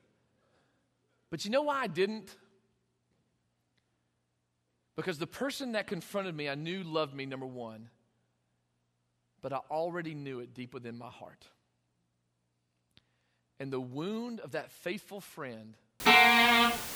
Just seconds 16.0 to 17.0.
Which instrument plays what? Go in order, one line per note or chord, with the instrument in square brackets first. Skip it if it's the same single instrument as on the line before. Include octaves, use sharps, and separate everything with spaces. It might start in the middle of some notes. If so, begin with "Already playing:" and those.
[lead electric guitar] A#3 [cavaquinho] A4 F#5 C6